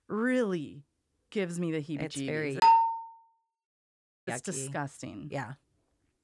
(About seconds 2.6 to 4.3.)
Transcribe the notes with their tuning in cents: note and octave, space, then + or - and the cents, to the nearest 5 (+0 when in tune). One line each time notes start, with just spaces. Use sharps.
A#5 -40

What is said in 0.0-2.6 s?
Really gives me the heebie It's very jeebies.